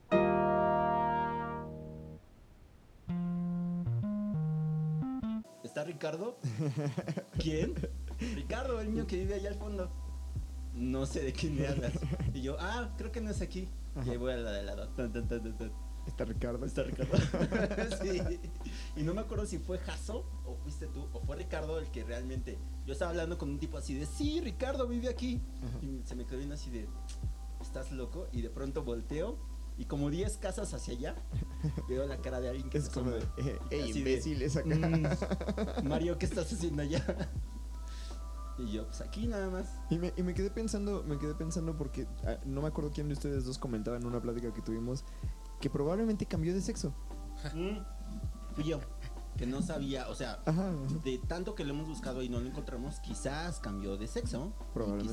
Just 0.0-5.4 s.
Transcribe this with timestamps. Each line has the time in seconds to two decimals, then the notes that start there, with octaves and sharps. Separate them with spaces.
0.12 D#2 G3 A#3 F4 D#5
3.09 F3
3.86 A#2
4.03 G#3
4.34 D#3
5.02 C4
5.23 A3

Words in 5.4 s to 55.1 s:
¿está Ricardo? ¿Quién? Ricardo, el niño que vive allá al fondo. no sé de quién me hablas. Y yo, ah, creo que no es aquí. Ajá. Y ahí voy a la de lado. Tan, tan, tan. Está Ricardo. Está Ricardo. sí. Y no me acuerdo si fue Jaso o fuiste tú o fue Ricardo el que realmente. Yo estaba hablando con un tipo así de, sí, Ricardo vive aquí. Ajá. Y se me quedó viendo así de, ¿estás loco? Y de pronto volteo y como 10 casas hacia allá, veo la cara de alguien que Es como de, eh, de, imbécil, esa cara. "Mm, Mario, ¿qué estás haciendo allá? Y yo, pues aquí nada más. Y me, y me quedé pensando, me quedé pensando porque ah, no me acuerdo quién de ustedes dos comentaba en una plática que tuvimos que probablemente cambió de sexo. Mm, Fui yo, que no sabía, o sea, Ajá. ajá. de tanto que lo hemos buscado y no lo encontramos, quizás cambió de sexo, Probablemente.